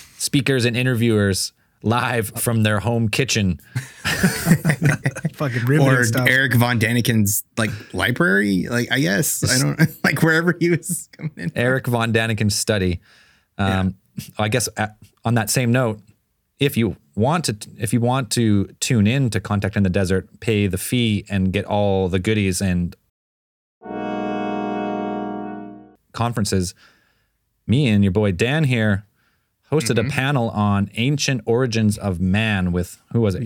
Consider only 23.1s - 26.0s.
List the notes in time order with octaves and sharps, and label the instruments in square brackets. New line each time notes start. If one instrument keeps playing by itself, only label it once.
[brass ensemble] B1 G#3 A#3 F#4